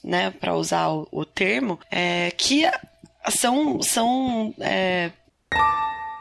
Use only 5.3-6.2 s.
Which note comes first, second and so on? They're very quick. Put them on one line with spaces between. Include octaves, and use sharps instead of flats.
A#6 A5 D6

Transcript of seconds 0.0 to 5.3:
né, para usar o, o termo, é, que são, são é,